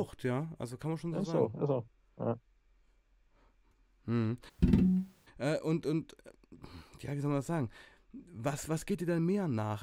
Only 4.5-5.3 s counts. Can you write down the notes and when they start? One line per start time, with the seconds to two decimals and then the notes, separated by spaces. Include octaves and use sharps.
4.62 G#3
4.68 F#3
4.73 G3
4.78 F#3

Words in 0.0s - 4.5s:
Sucht, ja, also kann man schon so Ist sagen. so, ist so. Ja. Mhm.